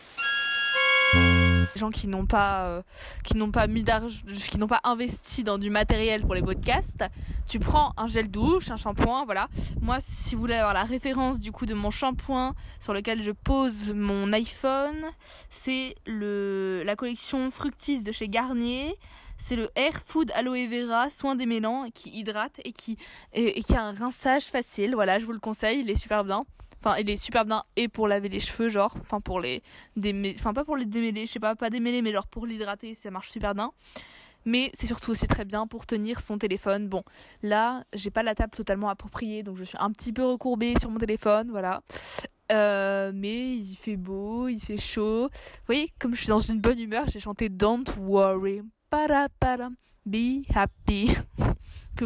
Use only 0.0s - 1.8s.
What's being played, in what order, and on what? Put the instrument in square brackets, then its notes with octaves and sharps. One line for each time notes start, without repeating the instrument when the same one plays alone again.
[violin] F6 G#6
[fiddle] C5 C#6
[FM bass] F2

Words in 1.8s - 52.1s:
gens qui n'ont pas, euh, qui n'ont pas mis d'argent, qui n'ont pas investi dans du matériel pour les podcasts, tu prends un gel douche, un shampoing, voilà. Moi, si vous voulez avoir la référence du coup de mon shampoing sur lequel je pose mon iPhone, c'est le, la collection Fructis de chez Garnier c'est le Air Food Aloe Vera soin démêlant qui hydrate et qui, et, qui a un rinçage facile. Voilà, je vous le conseille, il est super bien. Enfin, il est super bien et pour laver les cheveux, genre, enfin pour les démêler, enfin pas pour les démêler, je sais pas, pas démêler, mais genre pour l'hydrater, ça marche super bien. Mais c'est surtout aussi très bien pour tenir son téléphone. Bon, là, j'ai pas la table totalement appropriée, donc je suis un petit peu recourbée sur mon téléphone, voilà. Euh, mais il fait beau, il fait chaud. Vous voyez, comme je suis dans une bonne humeur, j'ai chanté Don't Worry be happy que